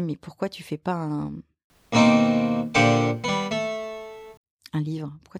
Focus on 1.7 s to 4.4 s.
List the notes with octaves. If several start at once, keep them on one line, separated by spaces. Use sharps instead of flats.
D#2 B2 A#3 C4 D#4 D6
A#2 D3 G4 C5 F#5 D6
G3 B3
A3